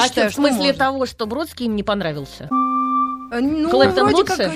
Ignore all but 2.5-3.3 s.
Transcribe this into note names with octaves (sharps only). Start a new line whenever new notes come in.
C4 D6